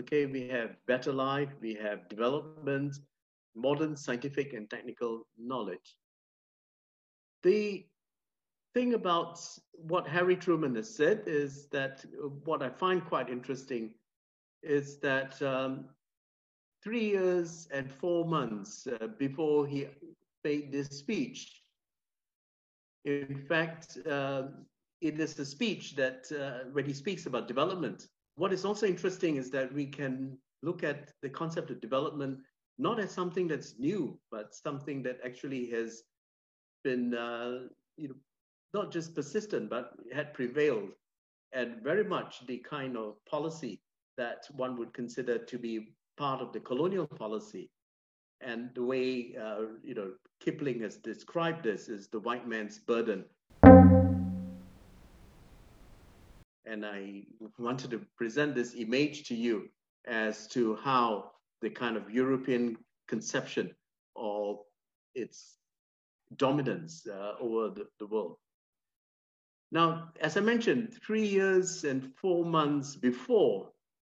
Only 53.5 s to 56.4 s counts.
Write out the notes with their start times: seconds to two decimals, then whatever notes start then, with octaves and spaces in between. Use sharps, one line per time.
53.63 F#2 C4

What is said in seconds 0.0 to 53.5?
Okay, we have better life, we have development, modern scientific and technical knowledge. The thing about what Harry Truman has said is that what I find quite interesting is that um, three years and four months uh, before he made this speech, in fact, uh, it is a speech that uh, when he speaks about development, what is also interesting is that we can look at the concept of development not as something that's new, but something that actually has been, uh, you know, not just persistent, but had prevailed and very much the kind of policy that one would consider to be part of the colonial policy. And the way uh, you know Kipling has described this is the white man's burden.